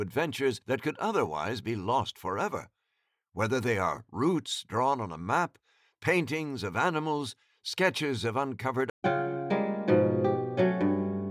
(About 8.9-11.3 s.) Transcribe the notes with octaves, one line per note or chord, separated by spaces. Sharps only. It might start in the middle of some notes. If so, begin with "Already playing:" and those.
C#3 F4 F#5 G5
G3 G#3 A#3
G#2 B2 F3
G4
F#3 A3 C#4
G2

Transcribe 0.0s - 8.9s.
adventures that could otherwise be lost forever. Whether they are routes drawn on a map, paintings of animals, sketches of uncovered